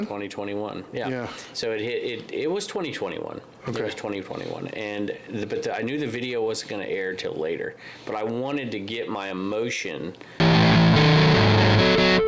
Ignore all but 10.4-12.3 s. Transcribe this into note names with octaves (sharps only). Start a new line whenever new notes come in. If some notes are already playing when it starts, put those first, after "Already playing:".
Already playing: E3 G4
A2
E3
D#3 A4
F#3
G#2
F#3
F#3
F#3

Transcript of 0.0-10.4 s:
2021. Yeah. Yeah. So it hit. It, it was 2021. Okay. It was 2021, and the, but the, I knew the video wasn't going to air till later. But I wanted to get my emotion